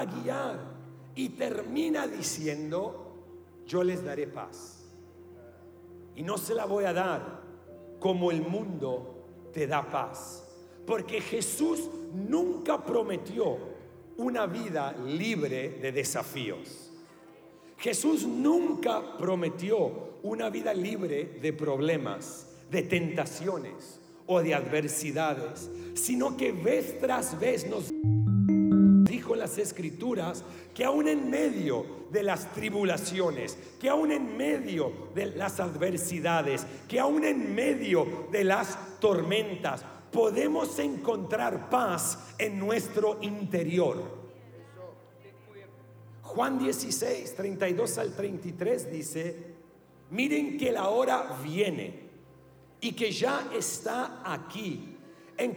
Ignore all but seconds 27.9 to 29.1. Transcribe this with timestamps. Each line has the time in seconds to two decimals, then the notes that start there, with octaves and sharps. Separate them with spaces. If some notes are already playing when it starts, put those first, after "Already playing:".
Already playing: D#4
28.04 A2
28.27 G3
28.49 D#4
28.72 G3